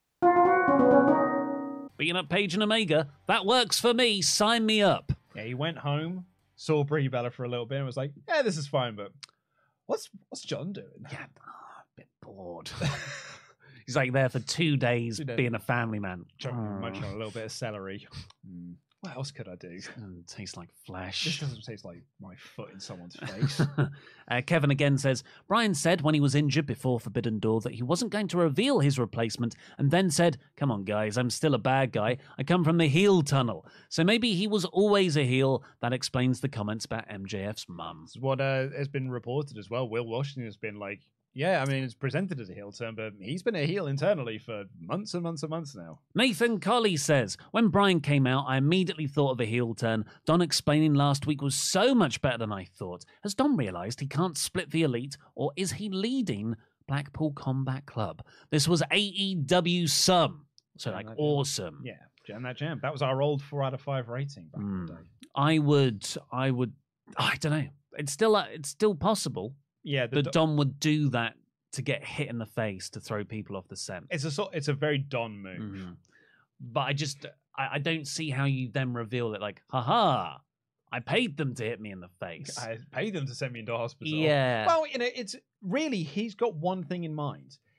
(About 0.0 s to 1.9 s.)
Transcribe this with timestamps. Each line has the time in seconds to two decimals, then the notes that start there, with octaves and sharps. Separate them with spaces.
0.22 F4
0.36 F4
0.45 F#4
0.68 C#4
0.79 B3
0.91 C#4
1.08 D#4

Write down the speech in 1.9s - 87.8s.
Being up Page and Omega? That works for me. Sign me up. Yeah, he went home, saw Brie Bella for a little bit, and was like, "Yeah, this is fine, but what's what's John doing?" Yeah, oh, a bit bored. He's like there for two days Two days. being a family man. Oh, munching on a little bit of celery. Hmm. What else could I do? mm, tastes like flesh. This flesh. doesn't taste like my foot in someone's face. uh, Kevin again says Bryan said when he was injured before Forbidden Door that he wasn't going to reveal his replacement, and then said, "Come on, guys, I'm still a bad guy. I come from the heel tunnel." So maybe he was always a heel. That explains the comments about MJF's mum. What uh, has been reported as well. Will Washington has been like, yeah, I mean, it's presented as a heel turn, but he's been a heel internally for months and months and months now. Nathan Colley says, When Bryan came out, I immediately thought of a heel turn. Don explaining last week was so much better than I thought. Has Don realised he can't split the elite, or is he leading Blackpool Combat Club? This was AEW Sum. So, like, awesome. Yeah, jam that jam. That was our old four out of five rating back in the Mm. day. I would, I would, I don't know. It's still, uh, it's still possible Yeah, the do- Don would do that to get hit in the face to throw people off the scent. it's a sort, it's a very Don move. Mhm. But I just I, I don't see how you then reveal it like, haha, I paid them to hit me in the face. I paid them to send me into hospital. Yeah. Well, you know, it's really he's got one thing in mind.